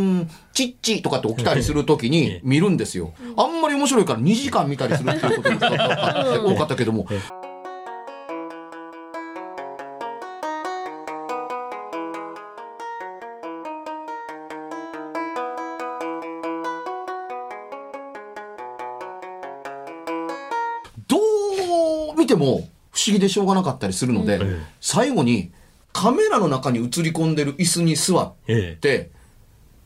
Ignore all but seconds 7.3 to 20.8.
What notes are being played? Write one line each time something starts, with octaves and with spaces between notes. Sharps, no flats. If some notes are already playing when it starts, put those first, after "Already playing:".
Already playing: F#3
C#4
F#4
A#3
C#4
E3
E3
E3
E3
E4
F#3
C#3
C#3
A#3
F#4
D#4
F#4
D#3
D#3
B3
B3
G#3
E3
G#3
G#3
A#3
A#4
F#3
A#3
E3
D#4
D#4
A#4
D#3
D#3
E4
D#3
E4
B3
E4
B3
E3
E3
E3
B4
F#4
F#4
B3
G#3
C#4
C#4
G#3
G#3
B2
B2
F#3
F#3
C#3
C#3
E3
E3
C#4
A#4